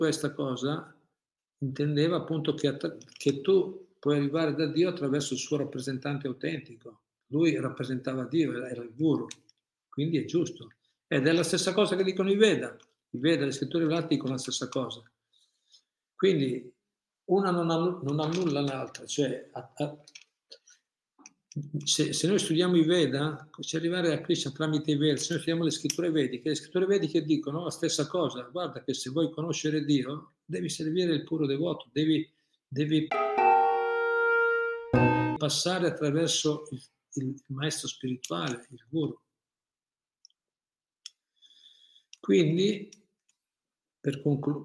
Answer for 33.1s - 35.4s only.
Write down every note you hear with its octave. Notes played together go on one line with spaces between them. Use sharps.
G#4 E5 G5
F#4 A#4 G5 A5
B2 D#4 C5 A5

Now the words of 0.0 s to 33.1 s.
questa cosa, intendeva appunto che, che tu puoi arrivare da Dio attraverso il suo rappresentante autentico. Lui rappresentava Dio, era il guru, quindi è giusto. Ed è la stessa cosa che dicono i Veda. I Veda, le scritture velate dicono la stessa cosa. Quindi una non, annulla l'altra, cioè a, a, se, se, noi studiamo i Veda, ci arrivare a Krishna tramite i Veda, se noi studiamo le scritture vediche, le scritture vediche dicono la stessa cosa, guarda che se vuoi conoscere Dio devi servire il puro devoto, devi, devi